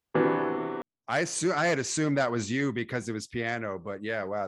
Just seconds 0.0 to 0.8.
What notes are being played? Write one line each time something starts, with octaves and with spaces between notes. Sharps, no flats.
C3 E3 B3 D4 F#4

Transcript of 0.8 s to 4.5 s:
I assume I had assumed that was you because it was piano, but yeah, wow,